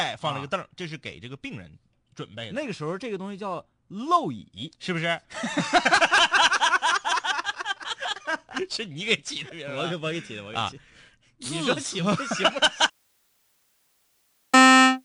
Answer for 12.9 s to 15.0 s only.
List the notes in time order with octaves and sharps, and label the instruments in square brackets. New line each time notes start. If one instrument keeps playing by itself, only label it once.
[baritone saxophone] C4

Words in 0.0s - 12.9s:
放了一个啊。凳儿，这是给这个病人准备的，那个时候这个东西叫漏椅，是不是？是你给起的名我给我给起的，我给起。你说起不起不？